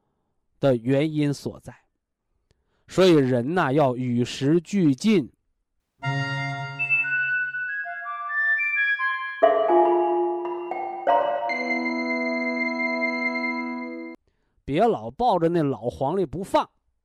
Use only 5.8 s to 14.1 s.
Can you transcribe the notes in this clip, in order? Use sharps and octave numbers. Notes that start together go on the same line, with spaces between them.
C#3 F5 A#5
E7
F#6
F#6
G#6
F5
D6
A6
D7
G#6
C6
G#4 A4 E5 F5 C6
F4 G#5
B5
B5
G5
C#5 D5 F5 A#5 C6
B3 E4 C7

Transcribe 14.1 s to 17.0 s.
别老抱着那老黄历不放，